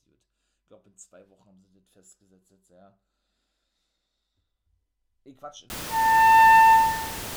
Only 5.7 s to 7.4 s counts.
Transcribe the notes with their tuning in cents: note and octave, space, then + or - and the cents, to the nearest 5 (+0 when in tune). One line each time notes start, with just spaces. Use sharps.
A5 +30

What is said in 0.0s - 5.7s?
gut. Ich glaube, in zwei Wochen haben sie das festgesetzt jetzt, ja. Ich Quatsch, in